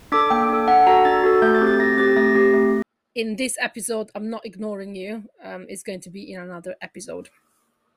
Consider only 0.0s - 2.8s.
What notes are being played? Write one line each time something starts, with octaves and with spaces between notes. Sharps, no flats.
D4 A4 D6
A#3 G5
D4 A4
D4 F#5
F#4 A4 A#5
D4 A6
F#4 A4
A3 G6
A6
C4 G4
A6
A3 A#6
C4 G4 A6
A3 A#6
C4 G4
A3